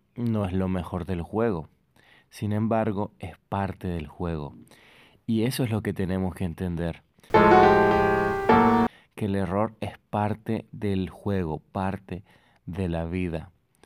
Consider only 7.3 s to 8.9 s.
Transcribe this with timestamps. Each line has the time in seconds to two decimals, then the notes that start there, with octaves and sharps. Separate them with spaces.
7.34 A2 F3 G#3 A4
7.51 F#4
7.63 G4
7.91 G4
8.49 A2 F#3 A#3 A4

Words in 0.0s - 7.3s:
no es lo mejor del juego. Sin embargo, es parte del juego. Y eso es lo que tenemos que entender,